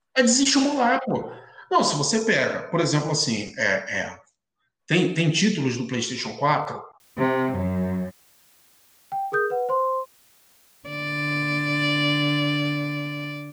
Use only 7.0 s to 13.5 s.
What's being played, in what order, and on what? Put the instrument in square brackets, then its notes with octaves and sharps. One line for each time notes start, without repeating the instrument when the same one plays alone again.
[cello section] C3
F#2
[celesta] G5
G#4 A#4 D#6 G6
B4 F#5
C5 C6
[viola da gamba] D3 D5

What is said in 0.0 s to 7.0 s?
É desestimular, pô. Não, se você pega, por exemplo, assim, é, é, tem, tem títulos do PlayStation 4